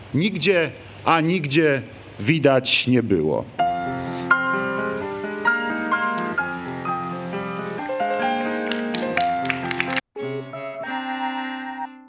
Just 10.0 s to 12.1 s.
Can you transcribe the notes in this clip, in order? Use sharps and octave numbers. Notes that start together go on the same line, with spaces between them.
C3 C#4 G#4
C#3 E5
C4 D4 G5 A#5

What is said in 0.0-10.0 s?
nigdzie, a nigdzie widać nie było.